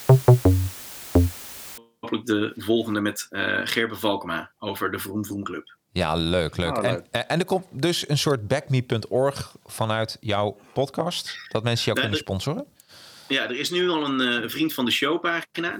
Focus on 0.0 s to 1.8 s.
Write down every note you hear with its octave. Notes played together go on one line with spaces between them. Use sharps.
C3
B2
F#2
F2